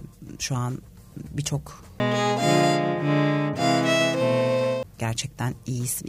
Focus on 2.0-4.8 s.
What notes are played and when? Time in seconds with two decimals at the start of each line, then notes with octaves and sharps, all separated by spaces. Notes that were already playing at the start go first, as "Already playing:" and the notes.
Already playing: B2 G#3
2.12 G#4
2.40 D3 F3 G#3 F5
2.99 D3 G#3
3.58 C3 E3 G#3 F5
3.87 E5
4.16 B2 A3 C5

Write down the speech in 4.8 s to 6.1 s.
gerçekten iyi isim.